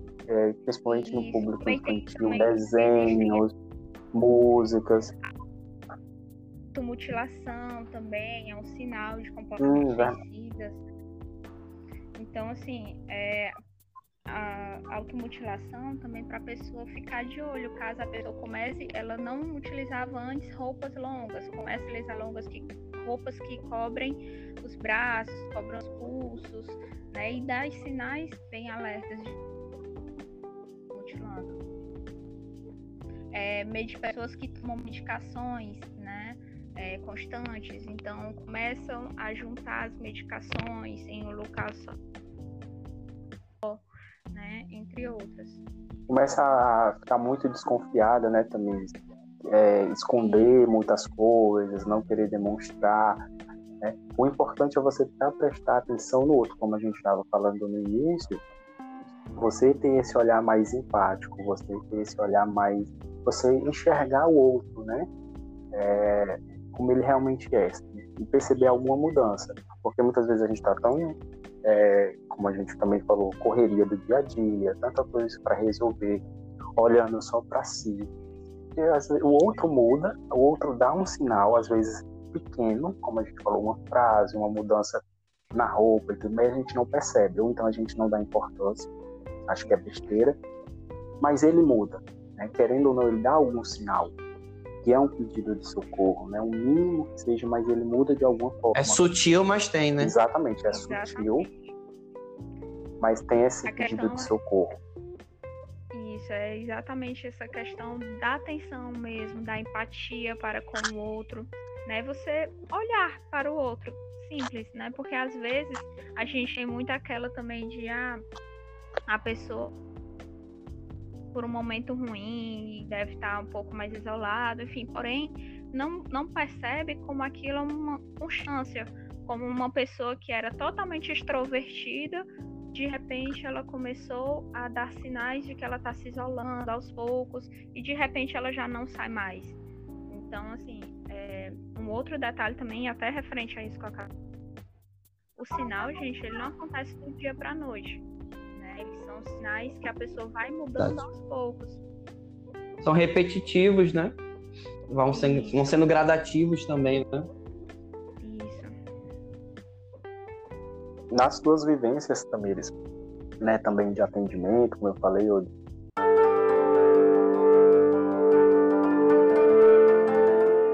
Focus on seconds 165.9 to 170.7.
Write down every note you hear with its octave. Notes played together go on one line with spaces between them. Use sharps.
G2 A4
G2 A4
G4
G3
C4
D3
G2
G2
G3
D3
G2
G2
G3
D3
G2 D4
G2
G3
F4
D3
F3 D4
A2
D4
A2
D4
F3
F3 F4
A2 C4
D4
A2
F4
F3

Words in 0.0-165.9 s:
é, principalmente Isso, no público infantil, desenhos, músicas. Mutilação também é um sinal de comportamentos hum, suicidas. Então, assim, é, a automutilação também para a pessoa ficar de olho, caso a pessoa comece, ela não utilizava antes roupas longas, comece a utilizar longas que roupas que cobrem os braços, cobrem os pulsos, né? E dá sinais bem alertas de mutilando. É, meio de pessoas que tomam medicações, né? É, constantes, então começam a juntar as medicações em um local só, né? Entre outras. Começa a ficar muito desconfiada, né, também é, esconder muitas coisas, não querer demonstrar. Né? O importante é você prestar atenção no outro, como a gente estava falando no início. Você ter esse olhar mais empático, você ter esse olhar mais. Você enxergar o outro, né? É, como ele realmente é, e perceber alguma mudança. Porque muitas vezes a gente está tão, é, como a gente também falou, correria do dia a dia, tanta coisa para resolver, olhando só para si, o outro muda, o outro dá um sinal, às vezes pequeno, como a gente falou, uma frase, uma mudança na roupa e tudo, mas a gente não percebe, ou então a gente não dá importância, acho que é besteira, mas ele muda, né? querendo ou não, ele dá algum sinal, que é um pedido de socorro, né? um mínimo que seja, mas ele muda de alguma forma. É sutil, mas tem, né? Exatamente, é Exatamente. sutil, mas tem esse a pedido de é socorro isso, é exatamente essa questão da atenção mesmo, da empatia para com o outro, né? Você olhar para o outro, simples, né? Porque às vezes a gente tem muito aquela também de ah, a pessoa por um momento ruim deve estar um pouco mais isolado, enfim, porém não, não percebe como aquilo é uma constância, como uma pessoa que era totalmente extrovertida de repente ela começou a dar sinais de que ela está se isolando aos poucos e de repente ela já não sai mais. Então, assim, é, um outro detalhe também, até referente a isso eu acabo. O sinal, gente, ele não acontece do dia para noite. Né? Eles são sinais que a pessoa vai mudando aos poucos. São repetitivos, né? Vão sendo, vão sendo gradativos também, né? nas tuas vivências, Tamires, né, também de atendimento, como eu falei,